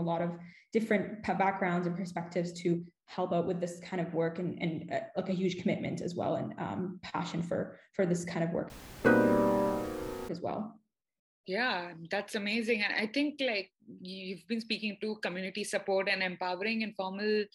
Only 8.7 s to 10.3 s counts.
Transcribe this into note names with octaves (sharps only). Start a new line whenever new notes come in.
B2 G3 A#3 C4 D#4 B4 C5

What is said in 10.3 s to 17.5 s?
as well. Yeah that's amazing. And i think like you've been speaking to community support and empowering informal